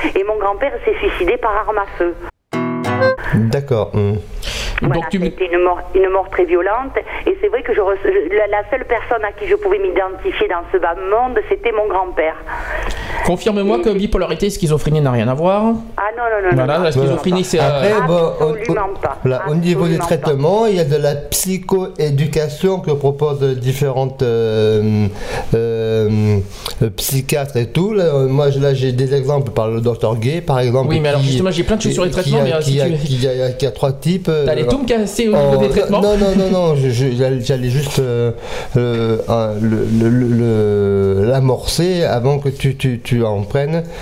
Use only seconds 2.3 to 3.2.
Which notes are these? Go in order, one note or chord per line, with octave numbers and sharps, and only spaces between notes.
B2 E3
G#2 B2 B3
C5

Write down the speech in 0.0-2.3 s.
Et mon grand-père s'est suicidé par arme à feu.